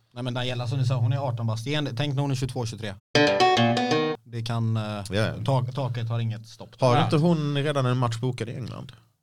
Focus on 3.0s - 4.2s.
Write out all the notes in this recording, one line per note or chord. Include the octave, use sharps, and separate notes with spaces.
D3
G2
F#4
A#2
B3
D#3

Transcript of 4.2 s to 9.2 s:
Det kan, eh, Ja. tak, taket har inget stopp. Har Ja. inte hon redan en match bokad i England?